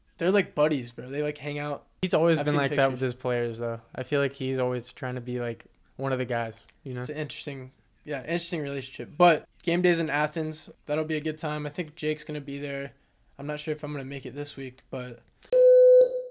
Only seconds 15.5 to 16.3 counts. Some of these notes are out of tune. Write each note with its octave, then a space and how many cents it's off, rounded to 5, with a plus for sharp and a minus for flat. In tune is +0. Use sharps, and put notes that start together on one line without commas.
B4 +35